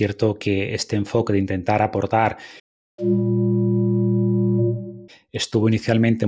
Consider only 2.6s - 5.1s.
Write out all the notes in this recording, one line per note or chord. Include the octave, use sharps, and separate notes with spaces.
A#2 G3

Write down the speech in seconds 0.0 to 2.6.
cierto que este enfoque de intentar aportar